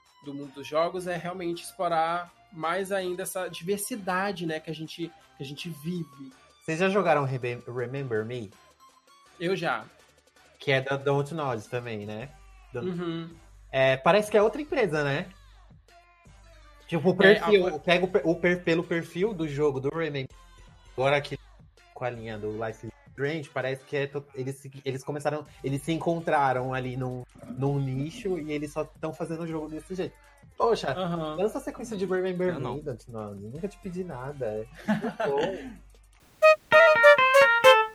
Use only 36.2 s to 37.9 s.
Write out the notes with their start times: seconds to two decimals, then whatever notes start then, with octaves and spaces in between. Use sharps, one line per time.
36.42 D#5
36.72 A#4 D#5
36.80 E5
36.87 D#5
36.96 A#4
37.03 D5
37.18 C5
37.34 C#5
37.41 A#4
37.64 A4 C5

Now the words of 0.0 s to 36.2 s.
do mundo dos jogos é realmente explorar mais ainda essa diversidade, né, que a gente que a gente vive. Vocês já jogaram Remember Me? Eu já. Que é da Don't Nod também, né? Uhum. É, parece que é outra empresa, né? Tipo, o perfil, é, a... pega o, o, pelo perfil do jogo do Remember. Agora aqui com a linha do Life Strange, parece que é, eles, eles começaram, eles se encontraram ali num, num nicho e eles só estão fazendo o jogo desse jeito. Poxa, uhum. lança a sequência de Remember Me, não. nunca te pedi nada. É